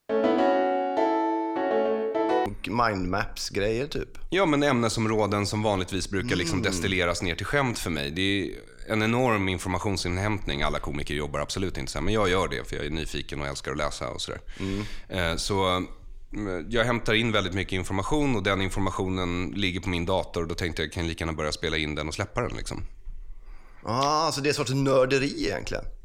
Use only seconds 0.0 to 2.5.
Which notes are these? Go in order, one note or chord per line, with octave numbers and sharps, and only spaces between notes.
A3 C#4
B3 E4
C#4 F#4
E4 A4
C#4 F#4
A3 C#4
A3
E4 A4
F#4 B4